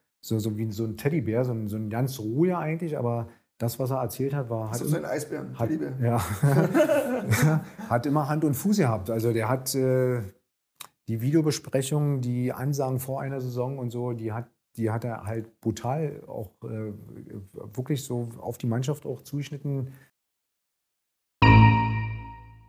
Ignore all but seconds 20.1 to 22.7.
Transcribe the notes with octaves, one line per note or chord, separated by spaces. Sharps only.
A1 A#5 D7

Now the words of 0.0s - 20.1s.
so, so wie so ein Teddybär, so ein, so ein ganz ruhiger eigentlich. Aber das, was er erzählt hat, war. Hat, So ein Eisbären. hat, Teddybär. ja, hat immer Hand und Fuß gehabt. Also der hat äh, die Videobesprechungen, die Ansagen vor einer Saison und so, die hat, die hat er halt brutal auch äh, wirklich so auf die Mannschaft auch zugeschnitten